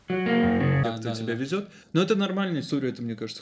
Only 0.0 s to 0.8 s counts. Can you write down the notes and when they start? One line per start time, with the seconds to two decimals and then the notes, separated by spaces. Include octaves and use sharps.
0.10 F#3
0.26 A#3
0.43 F#2
0.60 C#3